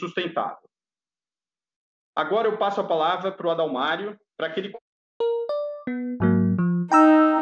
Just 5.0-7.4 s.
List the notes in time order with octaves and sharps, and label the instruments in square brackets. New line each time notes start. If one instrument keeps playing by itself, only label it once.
[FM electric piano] A#4
D5
B3
G#2 F#3 A#3
F3
[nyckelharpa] D#4 [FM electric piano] G5 A#5 E6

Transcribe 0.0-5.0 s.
sustentável. Agora eu passo a palavra para o Adalmário para que ele